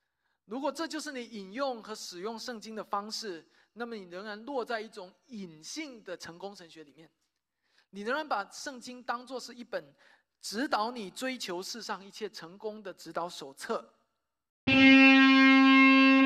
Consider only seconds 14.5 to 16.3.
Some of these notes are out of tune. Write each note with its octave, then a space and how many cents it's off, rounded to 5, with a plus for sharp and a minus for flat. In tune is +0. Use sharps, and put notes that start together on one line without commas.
C4 +40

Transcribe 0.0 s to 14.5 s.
如果这就是你引用和使用圣经的方式，那么你仍然落在一种隐性的成功神学里面。你仍然把圣经当作是一本指导你追求世上一切成功的指导手册，